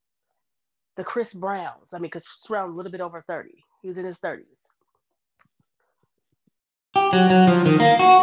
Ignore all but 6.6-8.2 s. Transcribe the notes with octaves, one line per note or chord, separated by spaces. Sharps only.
G4
F#3
F#3
F3
D#3
A#3
F#4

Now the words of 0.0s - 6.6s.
The Chris Browns. I mean, because Chris Brown a little bit over 30. He's in his 30s.